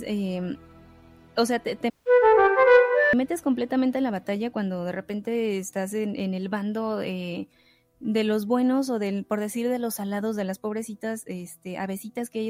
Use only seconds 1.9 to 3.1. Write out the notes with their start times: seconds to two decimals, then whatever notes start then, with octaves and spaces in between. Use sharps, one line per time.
2.07 B4
2.22 A4
2.36 G4
2.56 C5
2.65 B4
2.95 D5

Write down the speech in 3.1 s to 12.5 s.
metes completamente en la batalla cuando de repente estás en, el bando eh, de los buenos o del, por decir, de los alados, de las pobrecitas este, avecitas que ahí